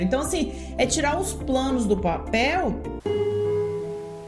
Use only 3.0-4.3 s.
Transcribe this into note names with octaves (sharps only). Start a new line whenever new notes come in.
G#2 G#4
E3
E3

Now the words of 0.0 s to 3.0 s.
Então, assim, é tirar os planos do papel,